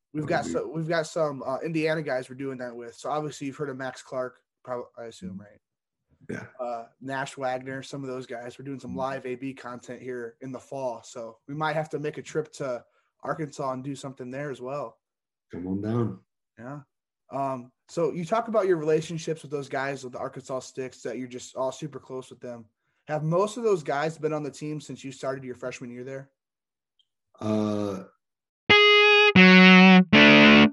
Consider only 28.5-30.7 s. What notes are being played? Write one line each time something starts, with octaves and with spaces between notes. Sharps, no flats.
G#4
F#3
A3 D4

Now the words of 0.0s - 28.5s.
We've got so we've got some uh, Indiana guys we're doing that with. So obviously you've heard of Max Clark, probably I assume, right? Yeah. Uh, Nash Wagner, some of those guys. We're doing some Mhm. live AB content here in the fall, so we might have to make a trip to Arkansas and do something there as well. Come on down. Yeah. Um, so you talk about your relationships with those guys with the Arkansas Sticks that you're just all super close with them. Have most of those guys been on the team since you started your freshman year there? Uh,